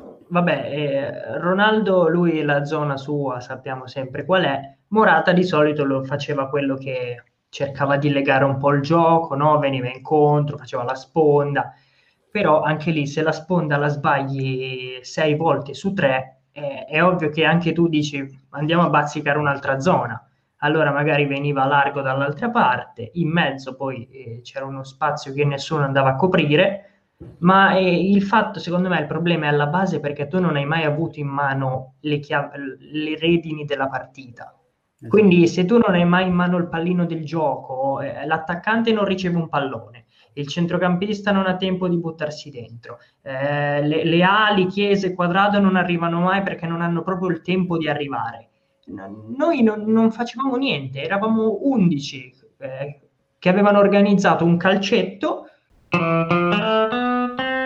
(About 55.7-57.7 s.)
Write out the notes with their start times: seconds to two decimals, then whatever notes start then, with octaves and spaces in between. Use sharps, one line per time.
55.94 F3
56.00 E3
56.31 F3
56.52 G#3
56.62 A3
56.92 B3
57.39 C4